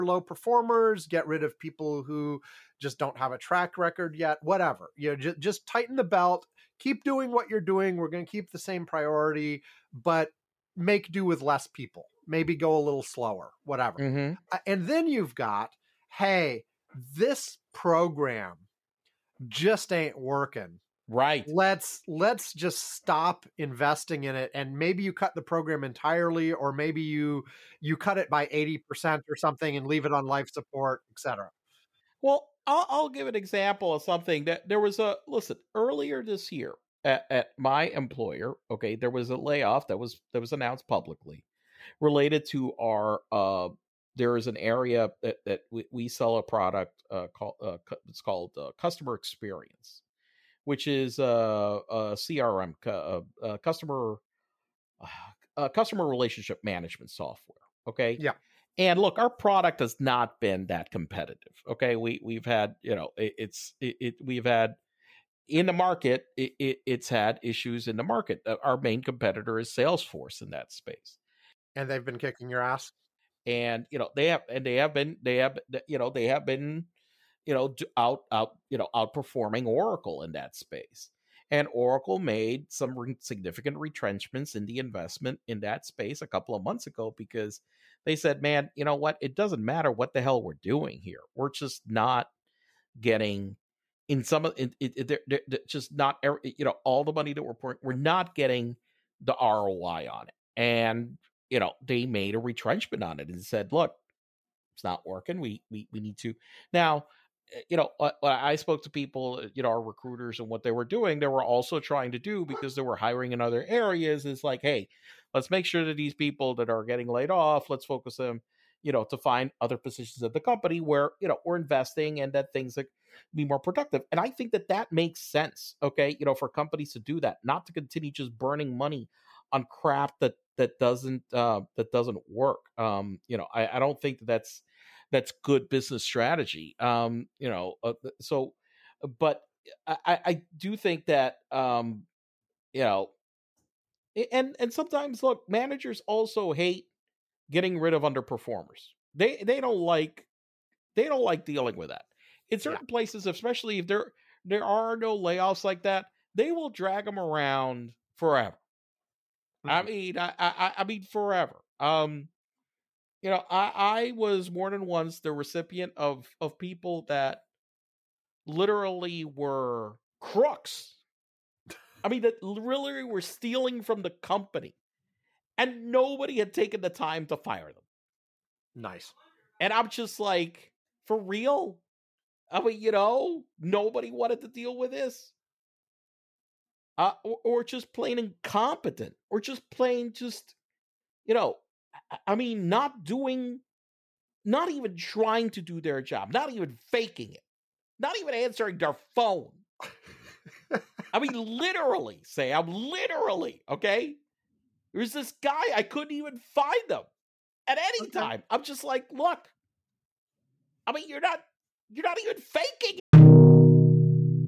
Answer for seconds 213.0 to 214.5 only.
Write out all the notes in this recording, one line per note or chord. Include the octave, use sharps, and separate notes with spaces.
B2 D#3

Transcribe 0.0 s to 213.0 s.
low performers get rid of people who just don't have a track record yet whatever you know just, just tighten the belt keep doing what you're doing we're going to keep the same priority but make do with less people maybe go a little slower whatever mm-hmm. and then you've got hey this program just ain't working Right. Let's let's just stop investing in it and maybe you cut the program entirely or maybe you you cut it by 80% or something and leave it on life support, etc. Well, I'll, I'll give an example of something that there was a listen earlier this year at, at my employer. Okay, there was a layoff that was that was announced publicly related to our uh, there is an area that, that we, we sell a product uh, called uh, it's called uh, customer experience which is uh, a CRM, uh, customer uh, customer relationship management software. Okay. Yeah. And look, our product has not been that competitive. Okay, we we've had you know it, it's it, it, we've had in the market it, it, it's had issues in the market. Uh, our main competitor is Salesforce in that space, and they've been kicking your ass. And you know they have and they have been they have you know they have been you know, out out you know outperforming Oracle in that space. And Oracle made some re- significant retrenchments in the investment in that space a couple of months ago because they said, "Man, you know what? It doesn't matter what the hell we're doing here. We're just not getting." In some of it, it, they're, they're just not you know all the money that we're pouring, we're not getting the ROI on it, and you know they made a retrenchment on it and said, "Look, it's not working. We we we need to now." Eh, you know, I spoke to people, uh, you know, our recruiters and what they were doing, they were also trying to do because they were hiring in other areas is like, hey, let's make sure that these people that are getting laid off, let's focus them, you know, to find other positions at the company where, you know, we're investing and that things that be more productive. And I think that that makes sense, okay, you know, for companies to do that, not to continue just burning money on crap that that doesn't uh that doesn't work. Um, you know, I, I don't think that that's that's good business strategy. Um, you know, uh, so, but I, I do think that, um, you know, and and sometimes look, managers also hate getting rid of underperformers. They they don't like they don't like dealing with that. In certain yeah. places, especially if there there are no layoffs like that, they will drag them around forever. Mm-hmm. I mean, I, I I mean forever. Um, you know, I, I was more than once the recipient of of people that literally were crooks. I mean, that literally were stealing from the company, and nobody had taken the time to fire them. Nice. And I'm just like, for real? I mean, you know, nobody wanted to deal with this. Uh, or, or just plain incompetent, or just plain just, you know, I mean, not doing, not even trying to do their job, not even faking it, not even answering their phone. I mean, literally, say, I'm literally, okay? There's this guy, I couldn't even find them at any time. I'm just like, look, I mean, you're not, you're not even faking